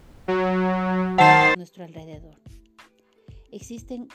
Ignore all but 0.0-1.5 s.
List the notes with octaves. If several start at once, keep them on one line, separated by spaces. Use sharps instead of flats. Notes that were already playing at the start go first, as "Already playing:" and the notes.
F#3
D#3 C5 F#5 A5 A6 C7